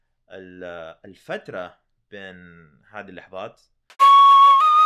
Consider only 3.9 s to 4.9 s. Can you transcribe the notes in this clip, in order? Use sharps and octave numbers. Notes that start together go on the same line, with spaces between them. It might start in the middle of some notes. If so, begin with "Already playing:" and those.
C#6
D#6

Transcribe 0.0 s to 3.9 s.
ال- الفترة بين هذه اللحظات